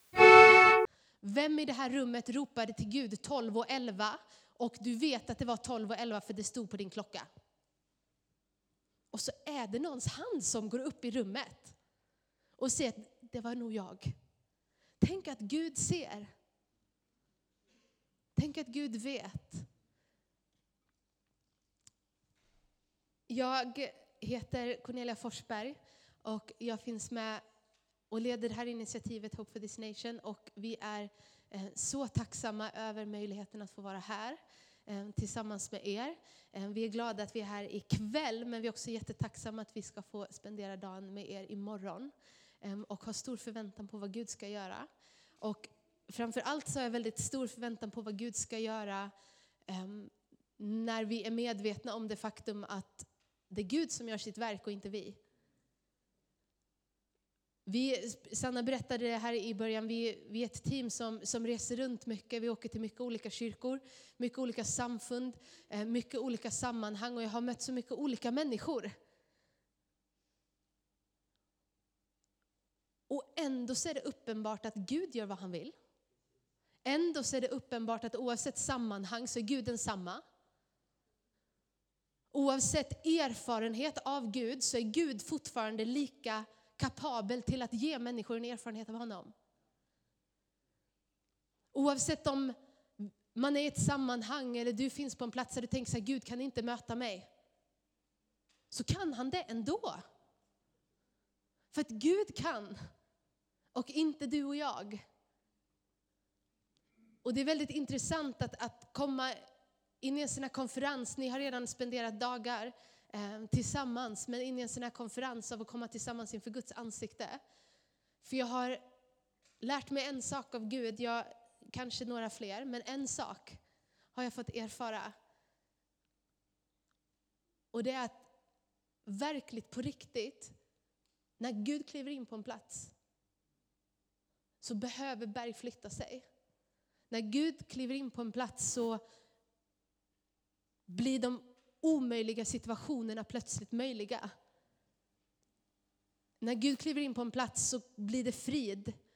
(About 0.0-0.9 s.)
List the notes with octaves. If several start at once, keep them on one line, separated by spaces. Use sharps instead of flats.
F#4 A4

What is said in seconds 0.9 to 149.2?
Vem i det här rummet ropade till Gud 12 och 11 och du vet att det var 12 och 11 för det stod på din klocka? Och så är det någons hand som går upp i rummet och säger att det var nog jag. Tänk att Gud ser. Tänk att Gud vet. Jag heter Cornelia Forsberg och jag finns med och leder det här initiativet Hope for this nation och vi är eh, så tacksamma över möjligheten att få vara här eh, tillsammans med er. Eh, vi är glada att vi är här ikväll men vi är också jättetacksamma att vi ska få spendera dagen med er imorgon. Ehm, och har stor förväntan på vad Gud ska göra. Och framför allt så har jag väldigt stor förväntan på vad Gud ska göra ehm, när vi är medvetna om det faktum att det är Gud som gör sitt verk och inte vi. Vi, Sanna berättade det här i början, vi, vi är ett team som, som reser runt mycket. Vi åker till mycket olika kyrkor, mycket olika samfund, ehm, mycket olika sammanhang och jag har mött så mycket olika människor. Och ändå så är det uppenbart att Gud gör vad han vill. Ändå så är det uppenbart att oavsett sammanhang så är Gud densamma. Oavsett erfarenhet av Gud så är Gud fortfarande lika kapabel till att ge människor en erfarenhet av honom. Oavsett om man är i ett sammanhang eller du finns på en plats där du tänker att Gud kan inte möta mig. Så kan han det ändå. För att Gud kan och inte du och jag. Och det är väldigt intressant att, att komma in i en sån här konferens. Ni har redan spenderat dagar eh, tillsammans, men in i en sån här konferens av att komma tillsammans inför Guds ansikte. För jag har lärt mig en sak av Gud, jag, kanske några fler, men en sak har jag fått erfara. Och det är att verkligt på riktigt, när Gud kliver in på en plats, så behöver berg flytta sig. När Gud kliver in på en plats så blir de omöjliga situationerna plötsligt möjliga. När Gud kliver in på en plats så blir det frid.